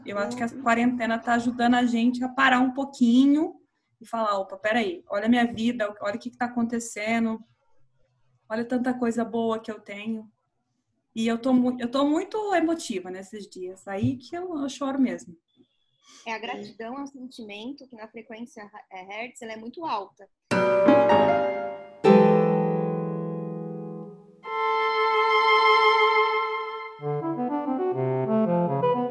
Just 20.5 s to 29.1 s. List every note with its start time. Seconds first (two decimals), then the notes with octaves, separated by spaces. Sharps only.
20.51 B2 F#3 G3
20.85 A#2 C#4
21.09 G#1 G#4 A#5
21.28 F5
22.04 E3 F#3 G#3 G4 A4 C5
24.49 A4 C6
27.01 D3
27.22 E4
27.37 B3
27.50 D4
27.67 C4
27.79 F#4
27.94 C3
28.27 A3
28.46 F3
28.69 C#3
28.82 B4
28.95 B3